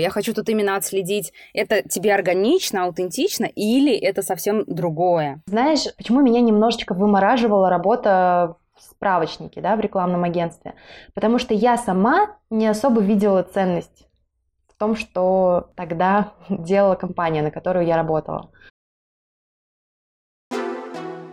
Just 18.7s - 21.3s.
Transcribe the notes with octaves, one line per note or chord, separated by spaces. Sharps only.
B3 C4 F4 G4 A4 B4
E3 F#4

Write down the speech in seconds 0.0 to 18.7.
Я хочу тут именно отследить, это тебе органично, аутентично, или это совсем другое? Знаешь, почему меня немножечко вымораживала работа в справочнике, да, в рекламном агентстве? Потому что я сама не особо видела ценность том, что тогда делала компания, на которую я работала.